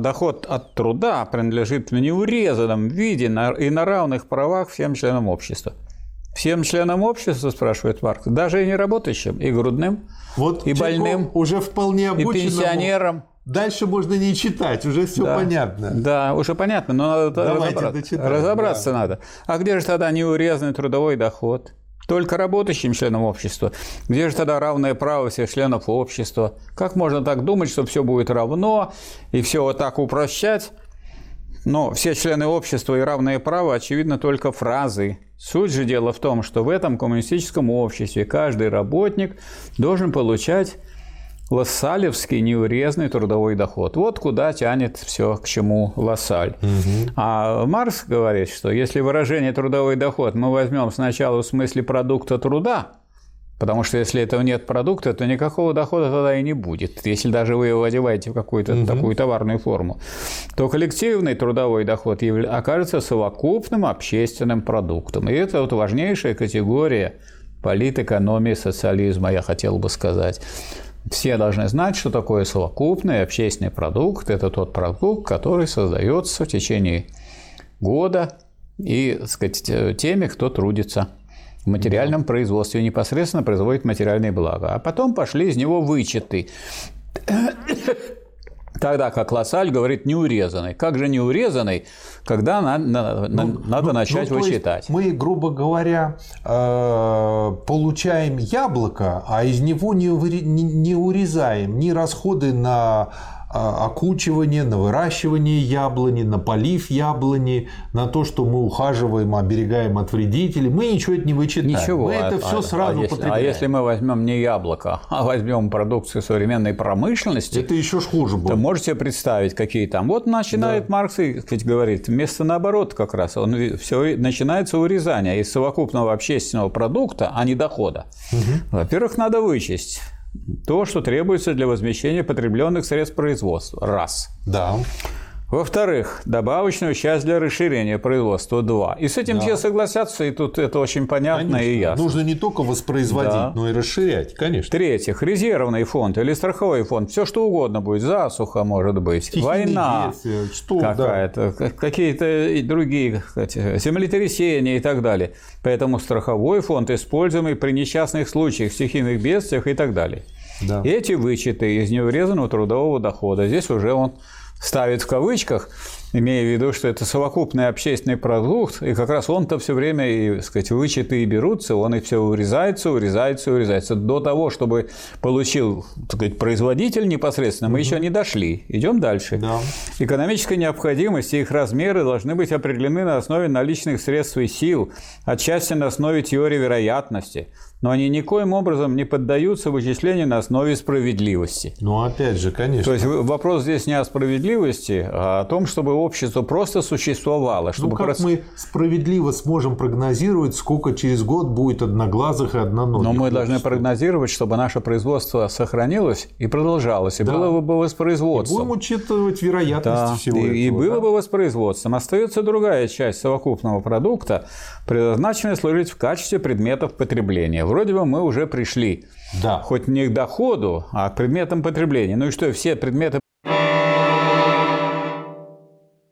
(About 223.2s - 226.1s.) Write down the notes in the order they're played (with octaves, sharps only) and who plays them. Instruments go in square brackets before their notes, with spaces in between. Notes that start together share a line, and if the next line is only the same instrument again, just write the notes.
[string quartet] D#3 E3 G3 D4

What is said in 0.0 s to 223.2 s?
доход от труда принадлежит в неурезанном виде и на равных правах всем членам общества. Всем членам общества, спрашивает Маркс, даже и не работающим, и грудным, вот и больным, уже вполне и пенсионерам. Дальше можно не читать, уже все да, понятно. Да, уже понятно, но надо разобраться, разобраться да. надо. А где же тогда неурезанный трудовой доход? Только работающим членам общества. Где же тогда равное право всех членов общества? Как можно так думать, что все будет равно и все вот так упрощать? Но все члены общества и равное право, очевидно, только фразы. Суть же дела в том, что в этом коммунистическом обществе каждый работник должен получать лассалевский неурезанный трудовой доход. Вот куда тянет все, к чему Лассаль. Угу. А Маркс говорит, что если выражение трудовой доход мы возьмем сначала в смысле продукта труда, Потому что если этого нет продукта, то никакого дохода тогда и не будет. Если даже вы его одеваете в какую-то угу. такую товарную форму, то коллективный трудовой доход окажется совокупным общественным продуктом. И это вот важнейшая категория политэкономии социализма, я хотел бы сказать. Все должны знать, что такое совокупный общественный продукт. Это тот продукт, который создается в течение года и, так сказать, теми, кто трудится в материальном производстве, непосредственно производит материальные блага. А потом пошли из него вычеты. Тогда как Лассаль говорит неурезанный. Как же неурезанный, когда на, на, ну, надо ну, начать ну, вычитать? Мы, грубо говоря, э, получаем яблоко, а из него не, не, не урезаем ни расходы на окучивание, на выращивание яблони, на полив яблони, на то, что мы ухаживаем, оберегаем от вредителей. Мы ничего это не вычитаем. Ничего. Мы это а, все сразу а если, а если мы возьмем не яблоко, а возьмем продукцию современной промышленности, это еще хуже будет. То можете представить, какие там. Вот начинает да. Маркс ведь говорит, вместо наоборот как раз, он все начинается урезание из совокупного общественного продукта, а не дохода. Угу. Во-первых, надо вычесть то, что требуется для возмещения потребленных средств производства. Раз. Да. Во-вторых, добавочную часть для расширения производства– два. И с этим да. все согласятся, и тут это очень понятно конечно. и ясно. Нужно не только воспроизводить, да. но и расширять, конечно. В-третьих, резервный фонд или страховой фонд, все что угодно будет, засуха может быть, Стихийные война какая-то, да. какие-то другие, кстати, землетрясения и так далее. Поэтому страховой фонд используемый при несчастных случаях, стихийных бедствиях и так далее. Да. Эти вычеты из неурезанного трудового дохода, здесь уже он ставит в кавычках, имея в виду, что это совокупный общественный продукт, и как раз он-то все время, и, так сказать, вычеты и берутся, он и все урезается, урезается, урезается. До того, чтобы получил, так сказать, производитель непосредственно, мы угу. еще не дошли. Идем дальше. Да. Экономическая необходимость и их размеры должны быть определены на основе наличных средств и сил, отчасти на основе теории вероятности но они никоим образом не поддаются вычислению на основе справедливости. Ну, опять же, конечно. То есть вопрос здесь не о справедливости, а о том, чтобы общество просто существовало. Чтобы ну, как просто... мы справедливо сможем прогнозировать, сколько через год будет одноглазых и одноногих? Но мы должны прогнозировать, чтобы наше производство сохранилось и продолжалось, и да. было бы воспроизводством. И будем учитывать вероятности да. всего и, этого. И было да? бы воспроизводством. Остается другая часть совокупного продукта, предназначенная служить в качестве предметов потребления вроде бы мы уже пришли. Да. Хоть не к доходу, а к предметам потребления. Ну и что, все предметы